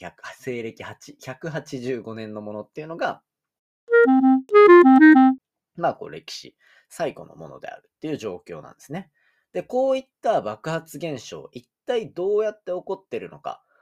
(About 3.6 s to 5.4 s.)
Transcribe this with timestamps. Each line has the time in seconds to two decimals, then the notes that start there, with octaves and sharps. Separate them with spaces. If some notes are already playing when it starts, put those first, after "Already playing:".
3.91 A#4
4.06 C4
4.21 C4
4.53 G#4
4.68 F4
4.84 C4
4.99 D#4
5.15 C4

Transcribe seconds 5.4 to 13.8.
まあこう歴史最古のものであるっていう状況なんですね。で、こういった爆発現象、一体どうやって起こってるのか。